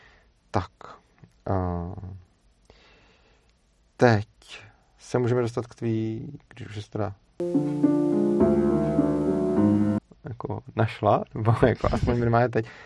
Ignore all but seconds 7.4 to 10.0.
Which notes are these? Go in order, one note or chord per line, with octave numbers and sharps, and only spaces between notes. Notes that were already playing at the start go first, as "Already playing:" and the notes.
Already playing: F3
D3
D4
G#3
D2
D#3
D4
F#3
G#2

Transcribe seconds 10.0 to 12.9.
jako našla, nebo jako aspoň minimálně teď.